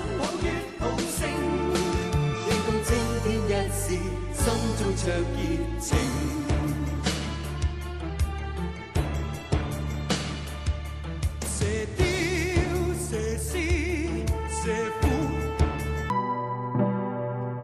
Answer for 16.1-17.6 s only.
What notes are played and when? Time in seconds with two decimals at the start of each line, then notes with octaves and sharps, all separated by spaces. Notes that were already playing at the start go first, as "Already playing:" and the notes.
Already playing: B2 G3 B5
16.75 B2 G3